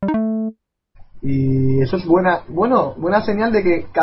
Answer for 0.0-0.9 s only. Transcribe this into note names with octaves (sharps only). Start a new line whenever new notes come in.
G3
D#4
A3